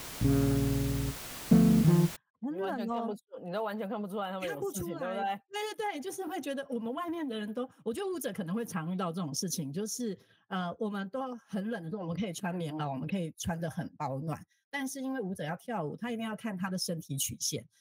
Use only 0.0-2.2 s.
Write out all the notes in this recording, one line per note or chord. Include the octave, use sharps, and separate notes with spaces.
A#1 C#3
D2 F3 A3 B3
D#3 F3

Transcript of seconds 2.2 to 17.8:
很冷哦，你都完全看不出来他们看不出来，对不对？对对对，就是会觉得我们外面的人都，我觉得舞者可能会常遇到这种事情，就是呃，我们都很冷的时候，我们可以穿棉袄，我们可以穿的很保暖。但是因为舞者要跳舞，他一定要看他的身体曲线，